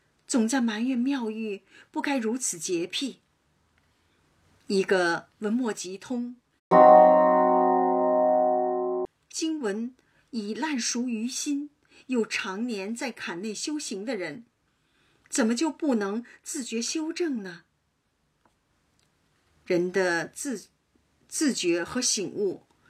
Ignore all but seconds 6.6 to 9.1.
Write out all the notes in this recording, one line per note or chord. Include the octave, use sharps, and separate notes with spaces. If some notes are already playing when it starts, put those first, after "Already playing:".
F#3 C4 D#4 F#4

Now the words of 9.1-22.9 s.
经文已烂熟于心，又常年在坎内修行的人，怎么就不能自觉修正呢？人的自自觉和醒悟，